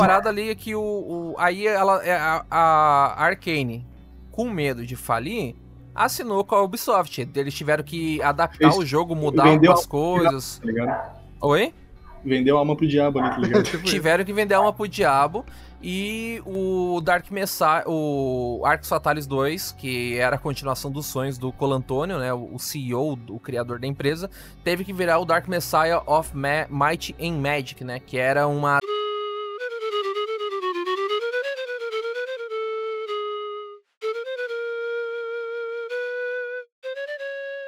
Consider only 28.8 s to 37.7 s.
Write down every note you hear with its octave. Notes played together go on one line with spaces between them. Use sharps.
G4
G#4
B4
A#4
A4
G#4
G4
G#4
A4
G#4
G4
F#4
F4
F#4
G4
G#4
A#4
B4
C#5
C5
B4
A#4
A4
A#4
B4
C5
A#4
A4
G#4
A4
A#4
C5
B4
A#4
B4
C5
C#5
D5
C#5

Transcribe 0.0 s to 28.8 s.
parada ali é que o, o aí ela, é, a, a Arcane, com medo de falir, assinou com a Ubisoft. Eles tiveram que adaptar o jogo, mudar algumas coisas. Tá Oi? Vendeu a alma pro diabo ali, tá ligado? Tiveram que vender a alma pro diabo. E o Dark Messiah, o Arcos Fatalis 2, que era a continuação dos sonhos do Colantônio, né, o CEO, o criador da empresa, teve que virar o Dark Messiah of Ma Might and Magic, né, que era uma